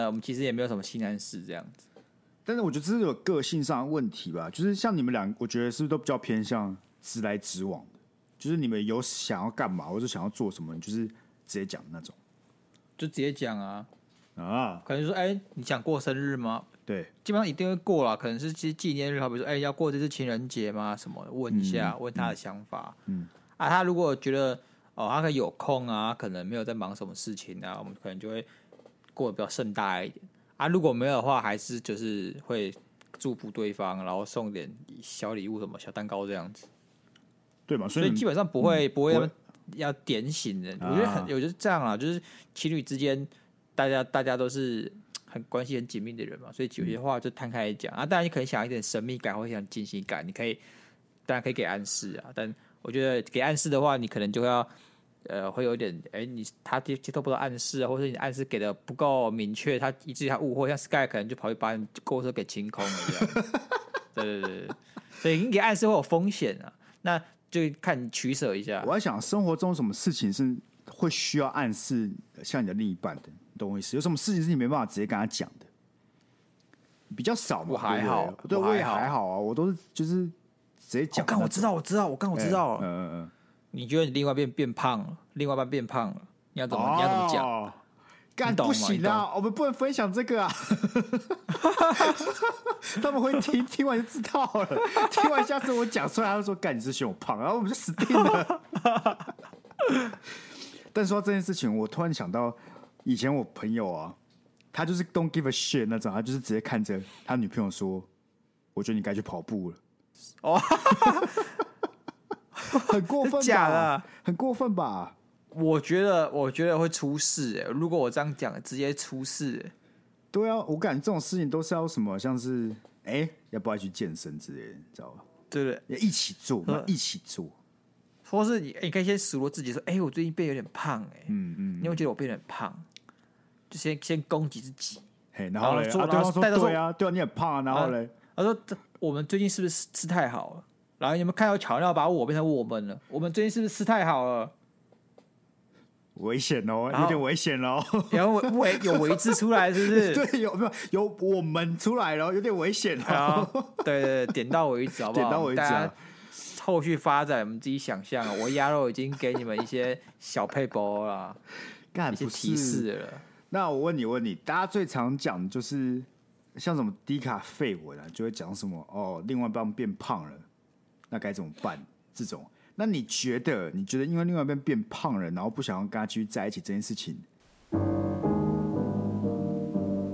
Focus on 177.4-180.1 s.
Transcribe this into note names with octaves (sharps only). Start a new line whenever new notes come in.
G1 G2 E3
D#2 D#3 G#3 D#4 G#4
G#1 G#2 D#3 G3 B3
G2 D#3 A#3
G1 G2 G3